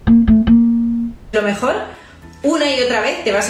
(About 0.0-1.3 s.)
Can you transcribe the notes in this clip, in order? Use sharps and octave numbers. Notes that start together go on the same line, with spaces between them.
A#3
A3
A#3